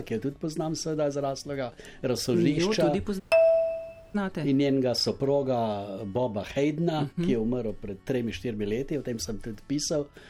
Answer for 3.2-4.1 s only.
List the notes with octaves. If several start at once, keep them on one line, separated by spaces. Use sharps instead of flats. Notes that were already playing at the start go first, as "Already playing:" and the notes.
E5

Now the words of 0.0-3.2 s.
ki jo tudi poznam, seveda iz razloga razsodišča.